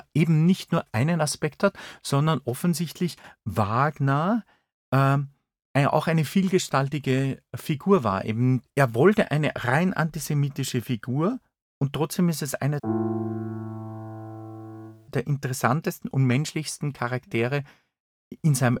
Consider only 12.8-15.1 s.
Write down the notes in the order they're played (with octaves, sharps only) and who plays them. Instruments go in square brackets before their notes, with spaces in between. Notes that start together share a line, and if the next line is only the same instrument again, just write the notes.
[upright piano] A2 F4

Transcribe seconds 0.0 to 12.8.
eben nicht nur einen Aspekt hat, sondern offensichtlich Wagner äh, auch eine vielgestaltige Figur war. Eben, er wollte eine rein antisemitische Figur und trotzdem ist es einer